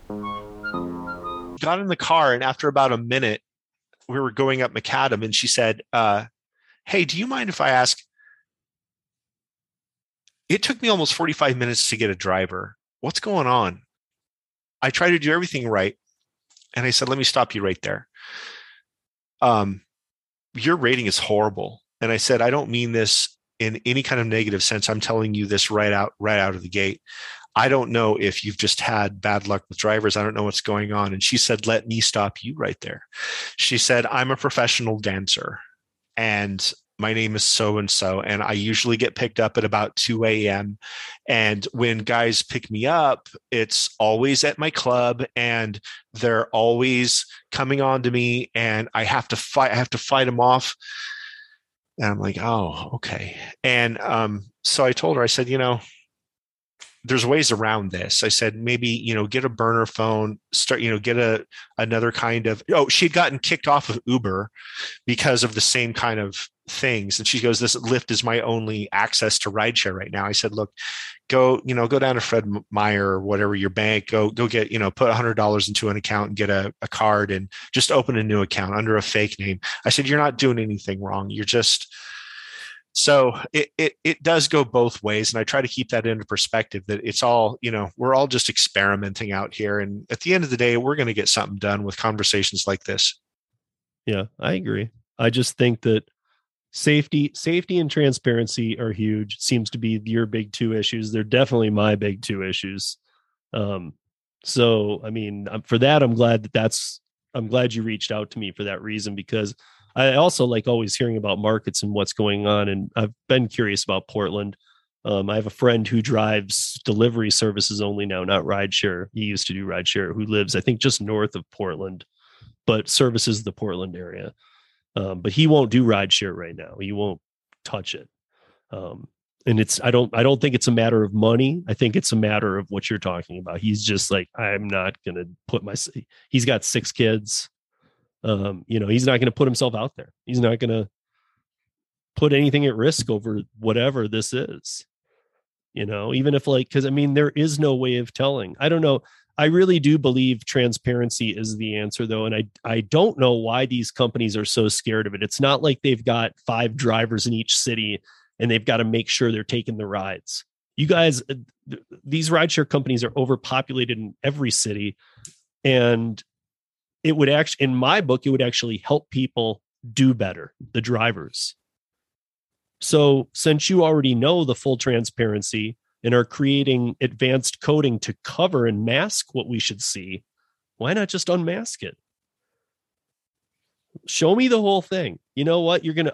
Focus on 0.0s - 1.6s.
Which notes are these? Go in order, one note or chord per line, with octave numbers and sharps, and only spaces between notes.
G#2
C#6
F6
F2 D#6
F6
D#6